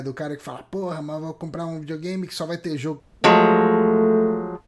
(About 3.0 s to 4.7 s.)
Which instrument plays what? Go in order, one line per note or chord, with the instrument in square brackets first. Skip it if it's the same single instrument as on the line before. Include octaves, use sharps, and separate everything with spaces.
[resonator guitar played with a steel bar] F3 F#3 G#3 [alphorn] A3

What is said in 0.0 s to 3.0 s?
Do cara que fala, porra, mas vou comprar um videogame que só vai ter jogo